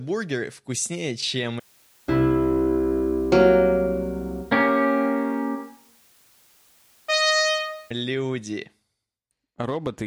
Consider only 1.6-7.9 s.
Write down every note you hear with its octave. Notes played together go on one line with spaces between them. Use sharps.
C2 E4
F#3 A#3 F6
A#3 C#4 G4
D#5